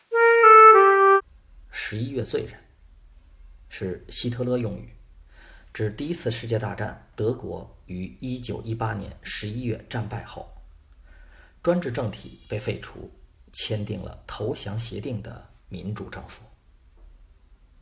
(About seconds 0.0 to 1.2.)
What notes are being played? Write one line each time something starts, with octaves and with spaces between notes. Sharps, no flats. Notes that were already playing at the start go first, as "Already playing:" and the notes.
A#4
A4
G4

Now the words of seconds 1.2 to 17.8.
：“十一月罪人”是希特勒用语。指第一次世界大战，德国于一九一八年十一月战败后，专制政体被废除，签订了投降协定的民主政府。